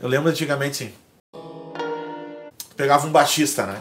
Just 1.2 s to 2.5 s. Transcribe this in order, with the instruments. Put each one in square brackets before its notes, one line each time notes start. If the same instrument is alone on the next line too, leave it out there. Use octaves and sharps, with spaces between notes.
[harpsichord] C#2 D#3 E3
[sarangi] D4 [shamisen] F4 A#4